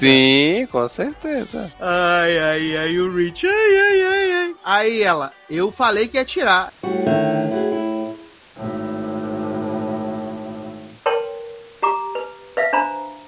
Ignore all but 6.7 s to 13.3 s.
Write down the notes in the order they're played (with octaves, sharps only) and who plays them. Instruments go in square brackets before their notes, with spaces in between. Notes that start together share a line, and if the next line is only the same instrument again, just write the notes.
[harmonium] A2 [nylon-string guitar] G3 F#4
[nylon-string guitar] D3 D#3 E5
E4 F#4 G#4
E4
[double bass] G#1 A2
[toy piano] A#4 B4 C#5 G5 A5 C6
G4 A#5 D6
B4
B4 E5 F5
D4 C5 A#5 B5